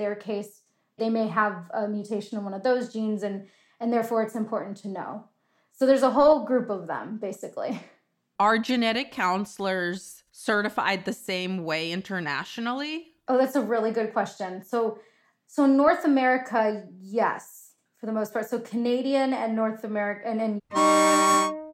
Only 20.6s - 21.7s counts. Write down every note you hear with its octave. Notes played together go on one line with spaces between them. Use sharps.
G3 D#4 C#6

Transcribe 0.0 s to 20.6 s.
their case, they may have a mutation in one of those genes and and therefore it's important to know. So there's a whole group of them basically. Are genetic counselors certified the same way internationally? Oh, that's a really good question. So so North America, yes, for the most part. So Canadian and North American and